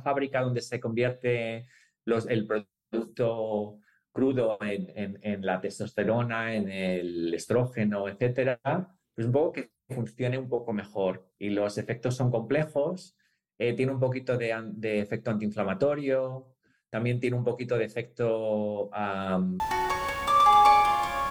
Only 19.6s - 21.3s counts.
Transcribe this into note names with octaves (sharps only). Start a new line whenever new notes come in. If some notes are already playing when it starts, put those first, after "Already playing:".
Already playing: A5
F#4
C#5 C#6
C#5
D5 D6
D6
G#4
D6
D5 C#6
F4
C#5